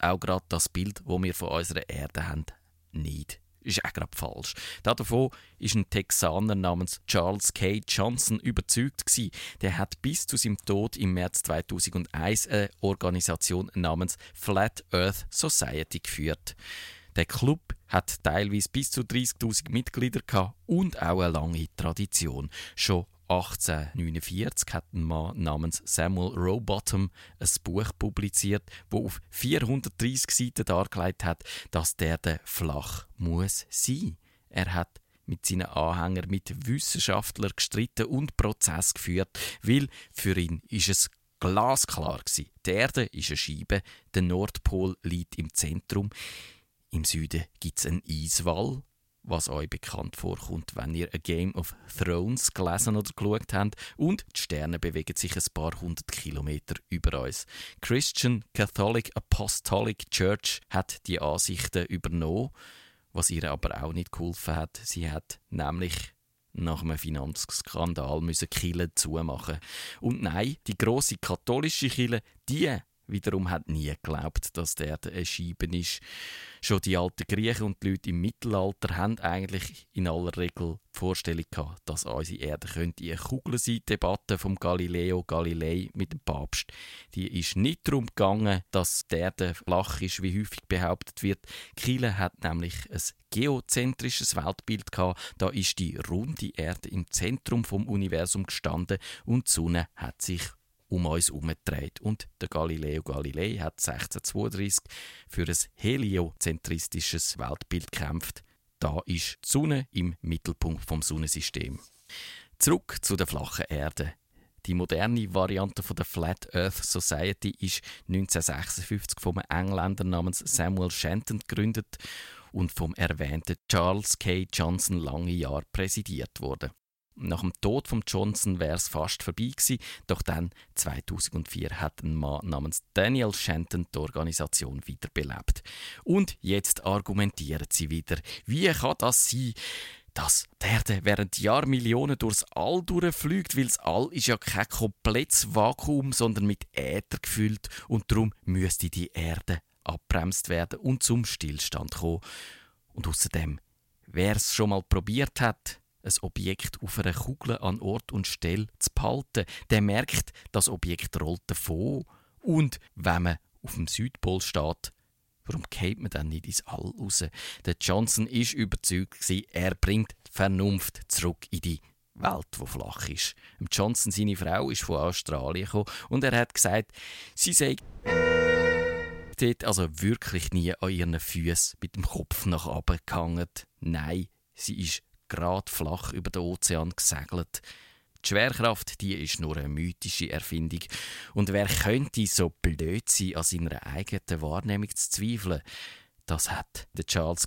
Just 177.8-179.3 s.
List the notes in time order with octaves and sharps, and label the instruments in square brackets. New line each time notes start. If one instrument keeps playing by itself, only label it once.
[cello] E2 A#4 [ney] B4